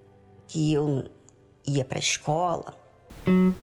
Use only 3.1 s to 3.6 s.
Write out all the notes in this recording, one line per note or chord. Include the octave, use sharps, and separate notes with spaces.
F#3